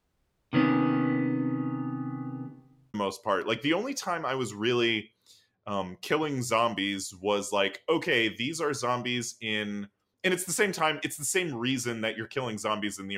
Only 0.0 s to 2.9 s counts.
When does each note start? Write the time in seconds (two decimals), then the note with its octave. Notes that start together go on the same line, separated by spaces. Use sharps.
0.53 C3 D#3 B3 C#4